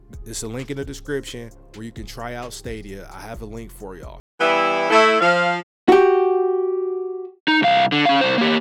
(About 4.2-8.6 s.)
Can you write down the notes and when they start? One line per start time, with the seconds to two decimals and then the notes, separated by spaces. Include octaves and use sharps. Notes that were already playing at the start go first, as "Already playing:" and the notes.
4.41 E3 G3 B3 E4
4.90 A3 E4
5.20 F3 F5
5.89 F#4 G4
7.48 D#4
7.62 C2 F5
7.92 D3
8.05 C#4 F5
8.21 C2 C5
8.38 A#3 G4